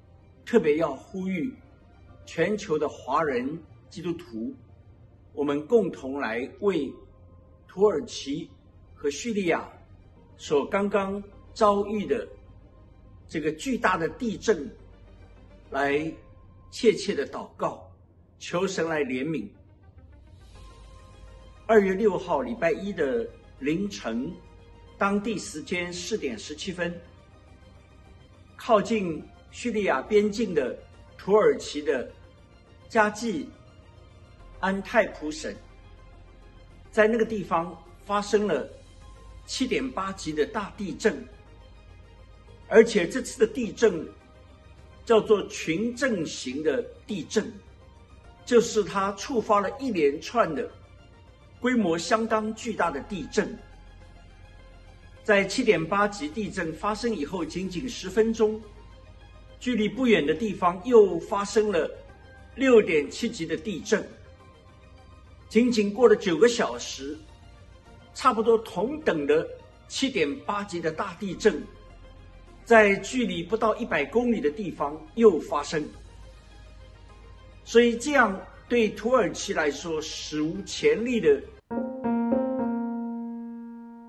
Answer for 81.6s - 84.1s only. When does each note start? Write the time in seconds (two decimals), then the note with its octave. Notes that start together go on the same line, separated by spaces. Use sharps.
81.71 A#3
81.77 C4
82.04 A#3
82.32 C4
82.59 A#3